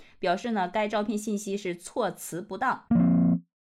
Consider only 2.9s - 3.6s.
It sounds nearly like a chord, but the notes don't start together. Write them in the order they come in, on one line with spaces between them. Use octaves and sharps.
A#3 F3 C4